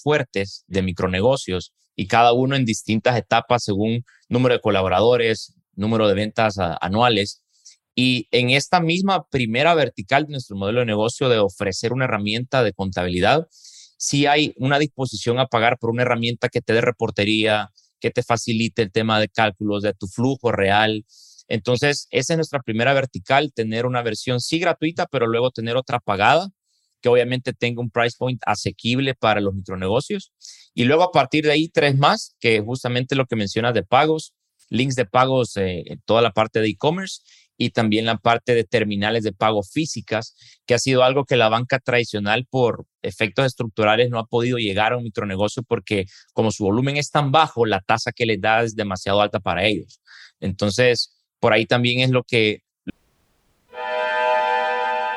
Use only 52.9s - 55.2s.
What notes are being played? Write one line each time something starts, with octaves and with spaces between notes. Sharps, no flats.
B4 D#5 F5 G5 A5